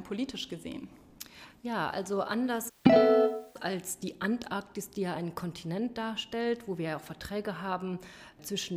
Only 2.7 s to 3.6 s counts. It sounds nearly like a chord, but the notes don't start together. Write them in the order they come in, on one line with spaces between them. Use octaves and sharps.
C4 E5 B3 A4